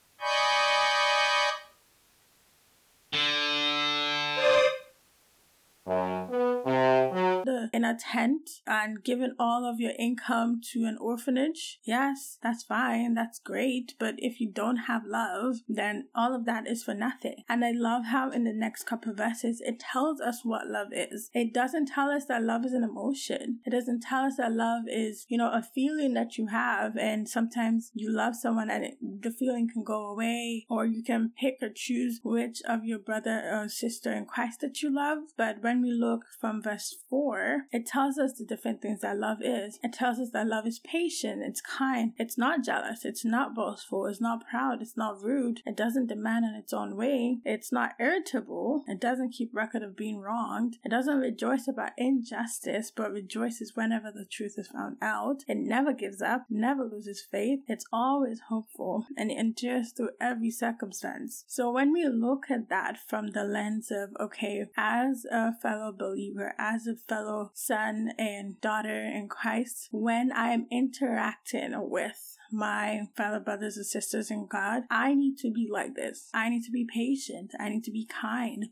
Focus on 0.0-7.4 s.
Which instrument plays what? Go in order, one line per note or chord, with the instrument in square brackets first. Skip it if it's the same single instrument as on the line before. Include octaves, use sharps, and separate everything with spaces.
[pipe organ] D5 D#5 G#5 B5 C#6 G6
[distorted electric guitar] D3
[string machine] C5 D5 D#6
[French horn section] F#2
B3
C3
F#3